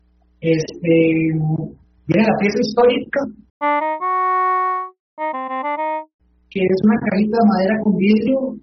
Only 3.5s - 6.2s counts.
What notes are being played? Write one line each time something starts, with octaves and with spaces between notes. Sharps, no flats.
D4
D#4
F#4
D#4
C4
C4
D4
D#4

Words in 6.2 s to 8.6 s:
que es una cajita de madera con vidrio